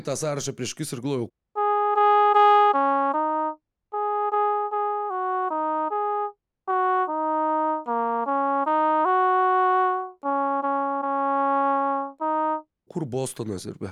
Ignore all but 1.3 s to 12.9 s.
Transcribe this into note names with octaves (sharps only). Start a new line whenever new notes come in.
G#4
G#4
G#4
C#4
D#4
G#4
G#4
G#4
F#4
D#4
G#4
F#4
D#4
A#3
C#4
D#4
F#4
C#4
C#4
C#4
D#4